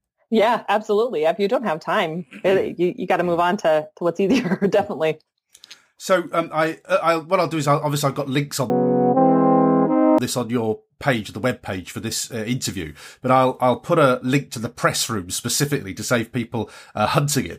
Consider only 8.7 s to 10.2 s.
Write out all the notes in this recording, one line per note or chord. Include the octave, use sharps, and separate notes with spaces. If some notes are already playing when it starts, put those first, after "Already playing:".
Already playing: C#3 F#3 B3
E3 G#3 C4
C4 D#4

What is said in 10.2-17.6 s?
this on your page, the web page for this uh, interview, but I'll I'll put a link to the press room specifically to save people uh, hunting it.